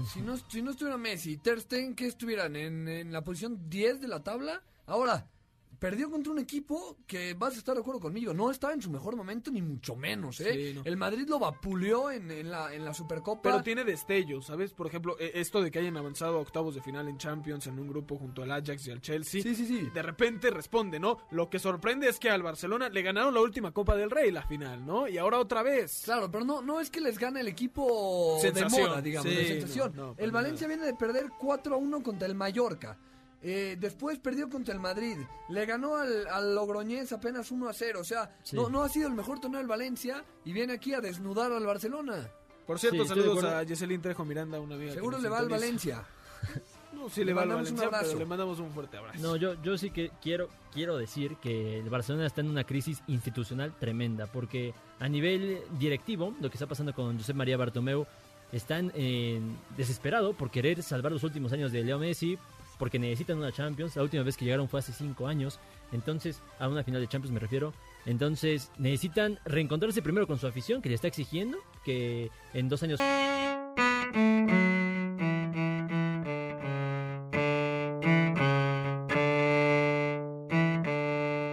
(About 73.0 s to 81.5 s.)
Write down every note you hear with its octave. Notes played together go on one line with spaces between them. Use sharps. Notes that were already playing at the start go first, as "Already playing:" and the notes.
Already playing: C#4
B3
A3
F#3
E3
E3
E3
D3
C#3
D3
E3
C#3
D3
E3
D3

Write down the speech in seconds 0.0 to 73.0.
Si no, si no estuviera Messi, Ter Stegen, ¿qué estuvieran? ¿En, en la posición 10 de la tabla? Ahora, perdió contra un equipo que vas a estar de acuerdo conmigo, no estaba en su mejor momento ni mucho menos, ¿eh? Sí, no. El Madrid lo vapuleó en, en la, en la Supercopa. Pero tiene destellos, ¿sabes? Por ejemplo, e- esto de que hayan avanzado a octavos de final en Champions en un grupo junto al Ajax y al Chelsea. Sí, sí, sí. De repente responde, ¿no? Lo que sorprende es que al Barcelona le ganaron la última Copa del Rey, la final, ¿no? Y ahora otra vez. Claro, pero no, no es que les gane el equipo Sensación. de moda, digamos, Sí, de sensación. no, no, para el Valencia viene de perder 4 a 1 contra el Mallorca. Eh, después perdió contra el Madrid. Le ganó al, al Logroñés apenas 1 a 0. O sea, Sí. no, no ha sido el mejor torneo del Valencia y viene aquí a desnudar al Barcelona. Por cierto, Sí, saludos a Yeselin Trejo Miranda, una amiga. Seguro le va al. Valencia. No, sí Le le va al mandamos un Valencia, abrazo. pero le mandamos un fuerte abrazo. No, yo, yo sí que quiero, quiero decir que el Barcelona está en una crisis institucional tremenda, porque a nivel directivo, lo que está pasando con Josep María Bartomeu, están eh, desesperado por querer salvar los últimos años de Leo Messi, porque necesitan una Champions. La última vez que llegaron fue hace cinco años, entonces, a una final de Champions me refiero. Entonces, necesitan reencontrarse primero con su afición, que le está exigiendo, que en dos años